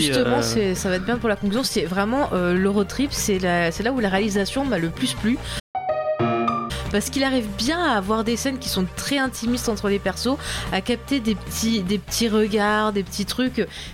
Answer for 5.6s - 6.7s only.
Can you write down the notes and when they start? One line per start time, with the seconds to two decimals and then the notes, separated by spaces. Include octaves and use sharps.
5.75 F#5
5.89 D#5
6.19 A#2
6.48 D6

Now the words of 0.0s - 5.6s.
Justement, euh, ça va être bien pour la conclusion. C'est vraiment euh, le road trip, c'est la- c'est là où la réalisation m'a le plus plu.